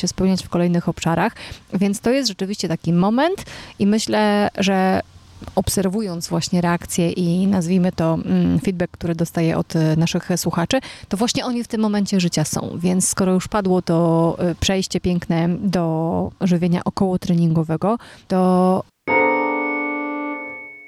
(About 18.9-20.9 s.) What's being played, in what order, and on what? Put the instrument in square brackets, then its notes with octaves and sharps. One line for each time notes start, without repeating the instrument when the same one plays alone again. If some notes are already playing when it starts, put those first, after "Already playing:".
[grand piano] B3 A4 C5 [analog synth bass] D4 [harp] G#4 F5 A#5 [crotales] C#7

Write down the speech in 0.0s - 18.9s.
się spełniać w kolejnych obszarach, więc to jest rzeczywiście taki moment i myślę, że obserwując właśnie reakcje i nazwijmy to mm, feedback, który dostaję od e, naszych słuchaczy, to właśnie oni w tym momencie życia są. Więc skoro już padło to e, przejście piękne do żywienia około treningowego, to